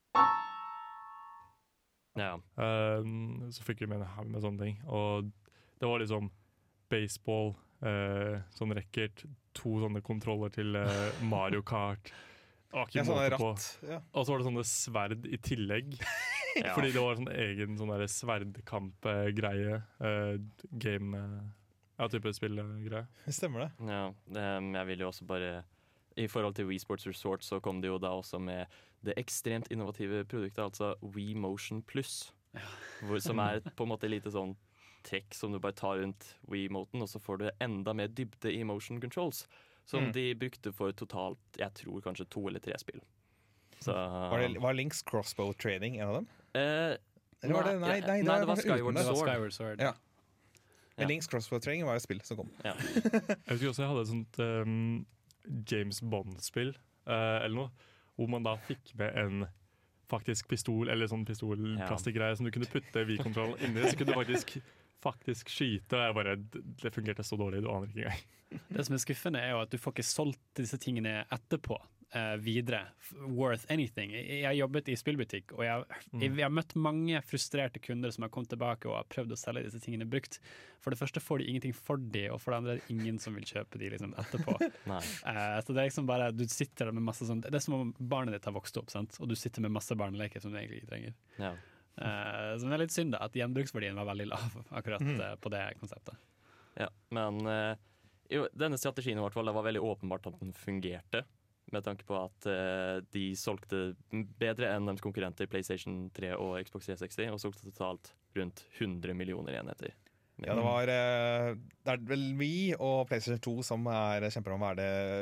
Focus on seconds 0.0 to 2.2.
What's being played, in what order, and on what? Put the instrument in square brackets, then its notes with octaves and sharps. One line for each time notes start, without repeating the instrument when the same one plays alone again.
[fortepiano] A5 A#5 C#6 E6